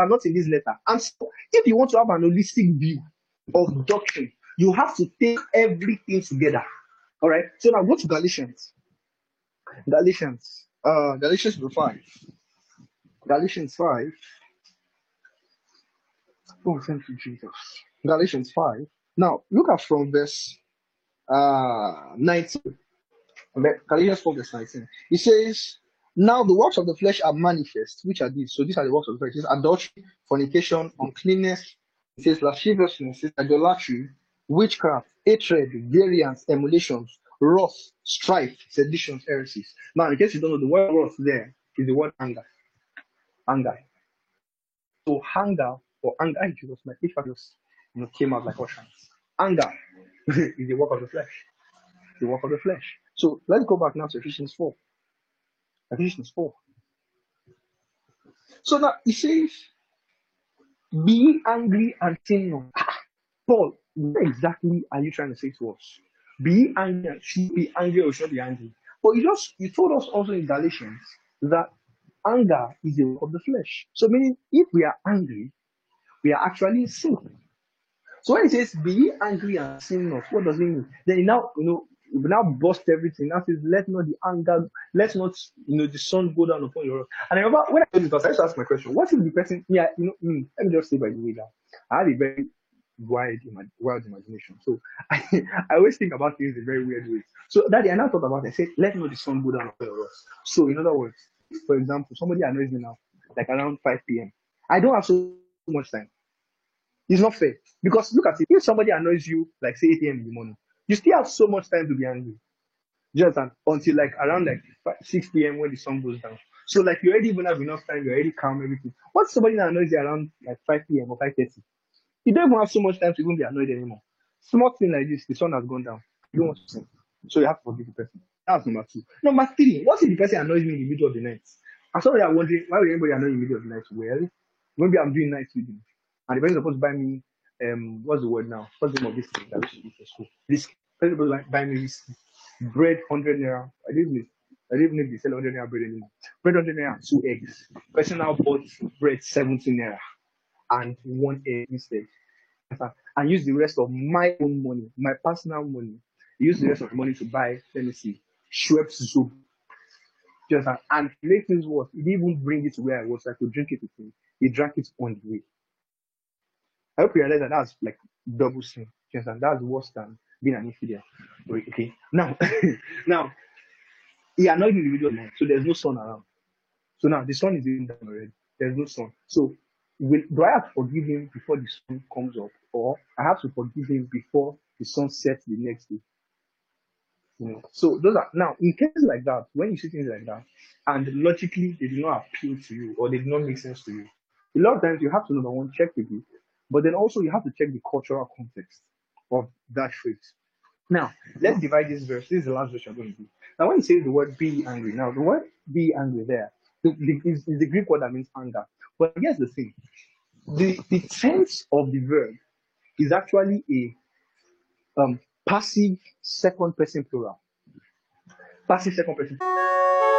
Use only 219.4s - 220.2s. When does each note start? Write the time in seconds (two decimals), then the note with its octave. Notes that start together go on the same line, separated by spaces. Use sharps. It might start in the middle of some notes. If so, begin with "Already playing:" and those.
Already playing: F#4
219.56 C#5
220.00 A4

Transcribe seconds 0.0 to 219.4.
are not in this letter. And so if you want to have an holistic view of doctrine, you have to take everything together. All right. So now go to Galatians. Galatians. Uh, Galatians 5. Galatians 5. Oh, thank you, Jesus. Galatians 5. Now, look at from verse uh, 19. Galatians 4, verse 19. It says, Now the works of the flesh are manifest, which are these. So these are the works of the flesh. It says adultery, fornication, uncleanness. It says lasciviousness, it says idolatry, witchcraft, hatred, variance, emulations, wrath, strife, seditions, heresies. Now, in case you don't know, the word wrath there is the word anger. Anger. So hunger or anger, Jesus, my if I just you know came out like oceans. Anger is the work of the flesh. The work of the flesh. So let's go back now to Ephesians 4. Ephesians 4. So now it says, be angry and sin not. Paul, what exactly are you trying to say to us? Be angry, should be angry or should be angry. But you just you told us also in Galatians that anger is a work of the flesh. So meaning if we are angry, we are actually sinning. So when it says be angry and sin not, what does it mean? Then now you know we now bust everything. Now says let not the anger, let not you know the sun go down upon your wrath. And I remember when I did this, I used to ask my question, what if the person yeah, you know, mm, let me just say by the way that I had a very wide, wild imagination. So I, I always think about things in very weird ways. So that I now thought about it. I said, let not the sun go down on us. So in other words, for example, somebody annoys me now, like around 5 p.m. I don't have so much time. It's not fair. Because look at it. If somebody annoys you, like say 8 a.m. in the morning, you still have so much time to be angry. Just until like around like 5, 6 p.m. when the sun goes down. So like you already even have enough time, you already calm everything. What's somebody that annoys you around like 5 p.m. or 5.30? You don't even have so much time to even be annoyed anymore. Small thing like this, the sun has gone down. You don't want to sing. So you have to forgive the person. That's number two. Number three, what if the person annoys me in the middle of the night? I'm sorry, I'm wondering why would anybody annoy me in the middle of the night? Well, maybe I'm doing night reading. And the person is supposed to buy me um what's the word now? What's the name of this thing that we should for school? This person supposed to buy me this bread hundred naira. I didn't need I didn't need to sell hundred naira bread anymore. Bread hundred naira, two eggs. Person now bought bread seventeen naira and one egg instead. And use the rest of my own money, my personal money. Use the rest of the money to buy, let me see, Schweppes soup. Just and to make things worse, he didn't even bring it to where I was. I could drink it with him. He drank it on the way. I hope you realize that that's like double sin. Just and that's worse than being an infidel. Okay. Now, now, he annoyed the individual man, so there's no sun around. So now the sun is in down already. There's no sun. So will, do I have to forgive him before the sun comes up, or I have to forgive him before the sun sets the next day? You know, so those are now in cases like that, when you see things like that, and logically they do not appeal to you or they do not make sense to you, a lot of times you have to number one check with you, but then also you have to check the cultural context of that phrase. Now, let's divide this verse. This is the last verse I'm going to do. Now, when you say the word be angry, now the word be angry there is the Greek word that means anger. But here's the thing the, the tense of the verb is actually a um, passive second person plural. Passive second person